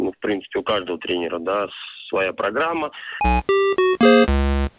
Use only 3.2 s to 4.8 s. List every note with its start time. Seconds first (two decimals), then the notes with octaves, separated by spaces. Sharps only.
3.21 B1 G#5
3.49 G4
3.78 F#4
4.01 A#3 G#4 C5
4.28 C#2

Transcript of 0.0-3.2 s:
Ну, в принципе, у каждого тренера, да, своя программа.